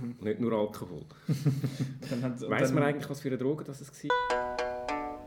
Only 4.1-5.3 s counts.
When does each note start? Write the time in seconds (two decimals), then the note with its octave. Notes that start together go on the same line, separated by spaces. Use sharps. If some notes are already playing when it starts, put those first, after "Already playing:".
Already playing: B4
4.30 B2
4.59 B2
4.88 D3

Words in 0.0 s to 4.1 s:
Mhm. Nicht nur Alkohol. Weiß man eigentlich, was für eine Droge das war?